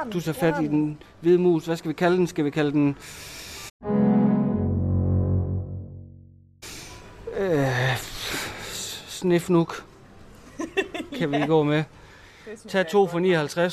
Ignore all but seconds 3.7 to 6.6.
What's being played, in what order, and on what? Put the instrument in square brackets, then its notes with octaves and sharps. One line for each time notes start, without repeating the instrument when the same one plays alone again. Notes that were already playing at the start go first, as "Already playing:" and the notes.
[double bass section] C#3 F#3 G#3 A3 B3
F#1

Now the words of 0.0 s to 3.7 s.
den. Du tager fat i den hvide mus. Hvad skal vi kalde den? Skal vi kalde den...